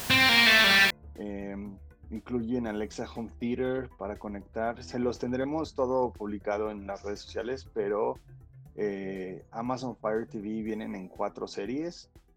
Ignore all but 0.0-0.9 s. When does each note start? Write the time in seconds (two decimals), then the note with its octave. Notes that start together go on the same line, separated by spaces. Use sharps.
0.10 C4
0.29 A#3
0.46 A3
0.64 G3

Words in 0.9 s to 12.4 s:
Em, incluyen Alexa Home Theater para conectar. Se los tendremos todo publicado en las redes sociales, pero eh, Amazon Fire TV vienen en cuatro series,